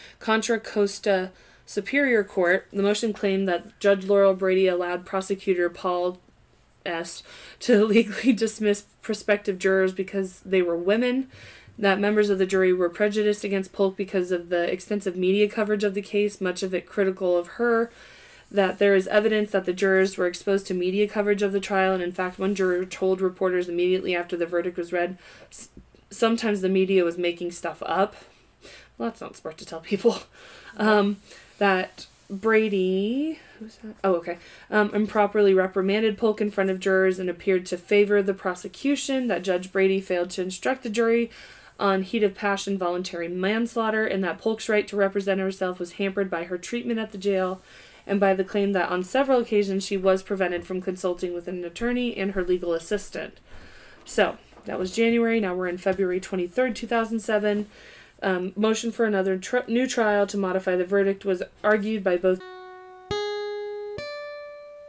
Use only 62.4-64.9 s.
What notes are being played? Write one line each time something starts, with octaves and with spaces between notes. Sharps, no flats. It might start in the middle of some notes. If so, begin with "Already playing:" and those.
Already playing: F#4
G#4
D5